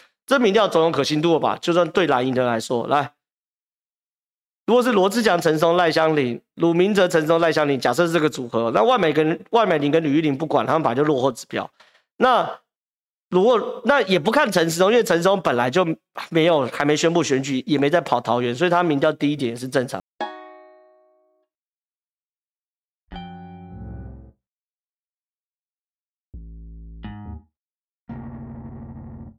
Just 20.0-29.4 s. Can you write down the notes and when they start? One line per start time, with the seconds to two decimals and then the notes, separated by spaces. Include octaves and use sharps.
20.20 D#4 F#4 G#5
23.12 F#2 F3 F#3 G5
23.69 C2 A2
26.34 A1
27.04 G#2
27.26 D#2
28.09 F#1 D2 C3 A#3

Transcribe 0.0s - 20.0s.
这民调总有可信度吧？就算对蓝营的来说，来，如果是罗志强、陈松、赖香伶、鲁明哲、陈松、赖香伶，假设是这个组合，那万美跟万美玲跟吕玉玲不管，他们本来就落后指标。那如果那也不看陈时中，因为陈时中本来就没有还没宣布选举，也没在跑桃园，所以他民调低一点也是正常。